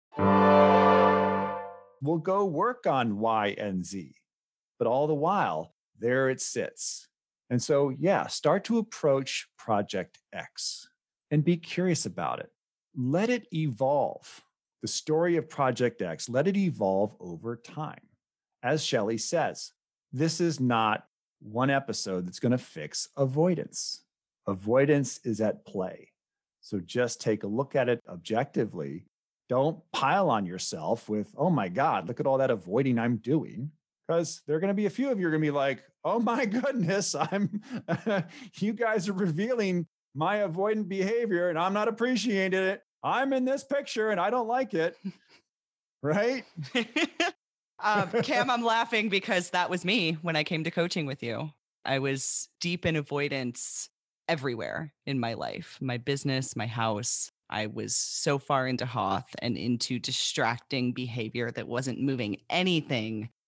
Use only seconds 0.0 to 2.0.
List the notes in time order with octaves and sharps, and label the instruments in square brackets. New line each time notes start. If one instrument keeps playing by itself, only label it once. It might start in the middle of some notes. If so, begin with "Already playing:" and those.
[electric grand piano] G2 [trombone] D3 [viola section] B4 C5 D5 [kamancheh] F5 A5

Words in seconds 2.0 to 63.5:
We'll go work on Y and Z. But all the while, there it sits and so, yeah, start to approach Project X and be curious about it. Let it evolve. The story of Project X, let it evolve over time. As Shelly says, this is not one episode that's going to fix avoidance. Avoidance is at play. So just take a look at it objectively. Don't pile on yourself with, oh my God, look at all that avoiding I'm doing because there are going to be a few of you are going to be like, "Oh my goodness, I'm you guys are revealing my avoidant behavior and I'm not appreciating it. I'm in this picture and I don't like it." right? um, Cam, I'm laughing because that was me when I came to coaching with you. I was deep in avoidance everywhere in my life, my business, my house. I was so far into Hoth and into distracting behavior that wasn't moving anything